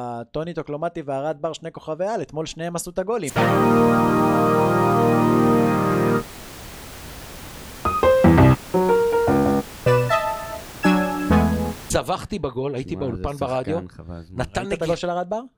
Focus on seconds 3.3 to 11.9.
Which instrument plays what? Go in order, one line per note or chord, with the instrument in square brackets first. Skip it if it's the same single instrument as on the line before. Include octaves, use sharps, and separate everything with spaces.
[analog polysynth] A#2 D#3 F3 G3 A#3 D#5
[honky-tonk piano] D#6
C5
E2
C2
[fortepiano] F#3
A#4
A#4
C#2
C#2
[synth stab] B2 B4 D5 E7
D#5 E5 A5
F#3 D4 G#5 E6 G#6 E7
E2 G#3 A3 B3 G#5